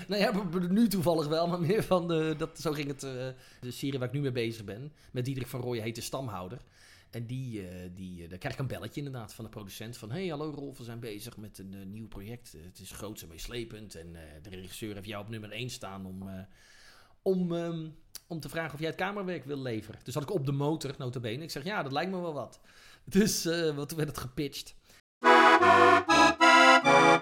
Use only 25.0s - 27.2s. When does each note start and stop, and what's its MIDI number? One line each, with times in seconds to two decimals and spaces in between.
25.24 25.55 59
25.24 25.55 64
25.24 25.55 66
25.24 25.55 68
25.24 25.55 71
25.60 25.98 43
25.60 25.98 59
25.60 25.98 65
25.60 25.98 66
26.09 26.29 39
26.09 26.29 50
26.09 26.29 64
26.09 26.29 80
26.09 26.29 87
26.09 26.29 88
26.41 26.76 60
26.41 26.76 64
26.41 26.76 77
26.41 26.76 83
26.41 26.76 88
26.84 27.15 49
26.84 27.15 52
26.84 27.15 59
26.84 27.15 61
26.84 27.15 86